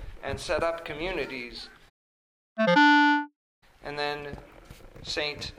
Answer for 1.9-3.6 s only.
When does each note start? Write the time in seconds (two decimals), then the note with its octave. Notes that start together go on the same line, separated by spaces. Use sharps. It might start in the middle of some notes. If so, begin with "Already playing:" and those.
2.59 A3
2.67 F3
2.76 D4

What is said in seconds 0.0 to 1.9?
and set up communities.